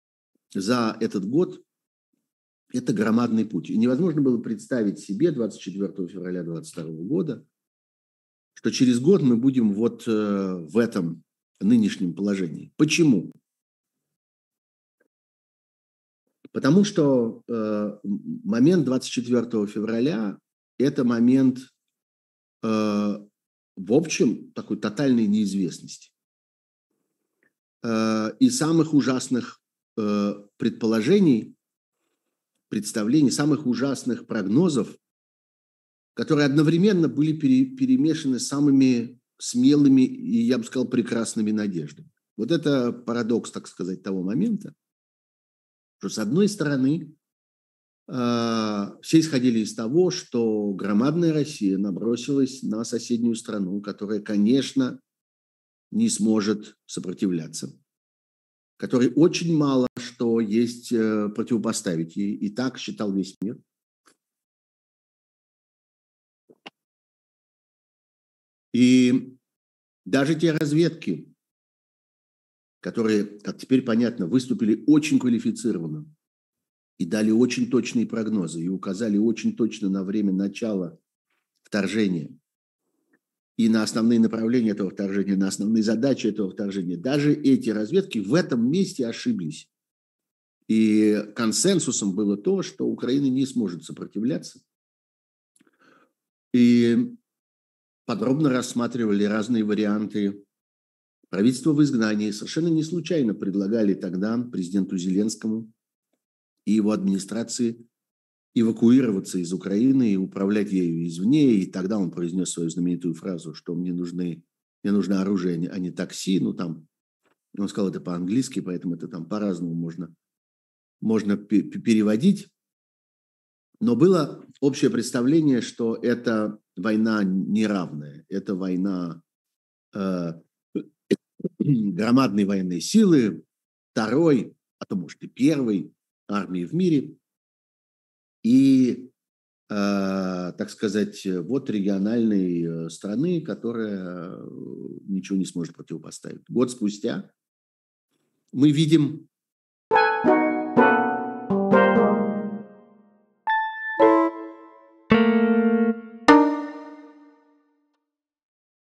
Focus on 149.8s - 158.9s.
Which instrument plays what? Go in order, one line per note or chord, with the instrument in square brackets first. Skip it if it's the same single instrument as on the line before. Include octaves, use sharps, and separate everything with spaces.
[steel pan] A4 B4 G#5
B3 D#4 F#4
A#3 B3 C#4 F#4 A4 B4
G3
G3 A#3 A#4 C5
G#3 A#3
[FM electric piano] A5 A6
[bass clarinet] E4 [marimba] A4 C#5 [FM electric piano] A5 C6
[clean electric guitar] A3 A#3
[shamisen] D4 D#4 A#4